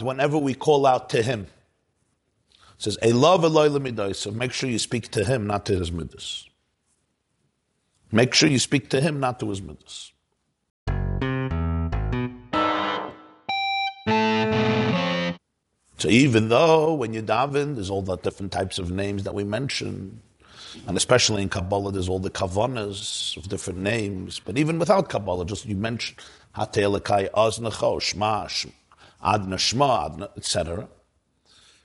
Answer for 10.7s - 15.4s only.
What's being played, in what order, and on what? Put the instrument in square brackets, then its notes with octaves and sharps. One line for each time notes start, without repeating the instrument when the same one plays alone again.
[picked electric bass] F#1
C3
E2
G#1
B2
[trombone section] B1 G#2 D3 [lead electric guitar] G3 B4 [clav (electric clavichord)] D#4 [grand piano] E6
[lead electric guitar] G5
[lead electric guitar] A2 A5 [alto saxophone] A3
[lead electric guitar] G#2 B2
[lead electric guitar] F2 C4 [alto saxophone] C#5